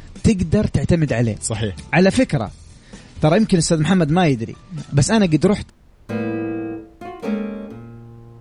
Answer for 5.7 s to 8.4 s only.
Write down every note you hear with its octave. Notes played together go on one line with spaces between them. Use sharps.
A2 F3 G3 A#3 B3
F4 F#4
G#3 A#3 C#4 G4 A4 A#4
A#2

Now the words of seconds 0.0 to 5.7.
تقدر تعتمد عليه. صحيح. على فكرة ترى يمكن أستاذ محمد ما يدري بس أنا قد رحت